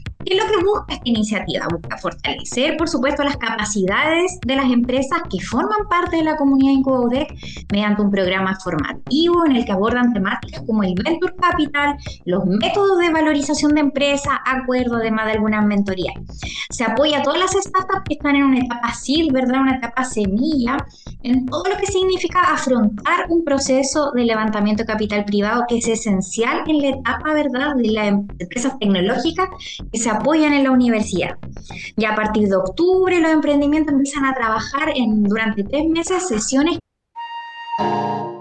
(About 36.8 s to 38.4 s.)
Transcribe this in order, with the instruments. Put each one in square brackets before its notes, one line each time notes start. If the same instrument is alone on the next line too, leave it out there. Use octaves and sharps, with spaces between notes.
[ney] A#5
[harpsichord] A#2 D3 G#3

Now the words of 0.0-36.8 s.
¿Qué es lo que busca esta iniciativa? Busca fortalecer, por supuesto, las capacidades de las empresas que forman parte de la comunidad IncubaUDEC mediante un programa formativo en el que abordan temáticas como el Venture Capital, los métodos de valorización de empresas, acuerdo además de algunas mentorías. Se apoya a todas las startups que están en una etapa SIL, ¿verdad? Una etapa semilla, en todo lo que significa afrontar un proceso de levantamiento de capital privado que es esencial en la etapa, ¿verdad?, de las empresas tecnológicas que se apoyan en la universidad. Ya a partir de octubre los emprendimientos empiezan a trabajar en, durante tres meses sesiones